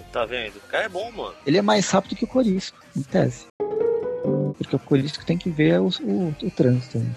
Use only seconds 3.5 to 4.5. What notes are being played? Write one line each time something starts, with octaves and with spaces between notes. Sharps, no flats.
G#4
A4
A#4
B4
D3 G3 B3 C5